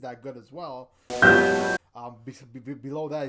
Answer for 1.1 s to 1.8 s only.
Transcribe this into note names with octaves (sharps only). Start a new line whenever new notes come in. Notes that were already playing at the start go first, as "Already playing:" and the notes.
Already playing: B2
F#3 B3 E4 G6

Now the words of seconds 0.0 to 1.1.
that good as well.